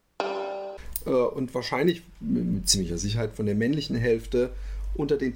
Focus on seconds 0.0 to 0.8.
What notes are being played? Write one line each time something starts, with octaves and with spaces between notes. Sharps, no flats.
G3